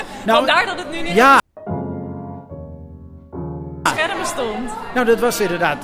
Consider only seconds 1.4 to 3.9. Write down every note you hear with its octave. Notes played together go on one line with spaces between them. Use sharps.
D#5
F#1 F2 C#3 G#3 F5
F1 D#2 D#3 C#5
D#2 C#3 F3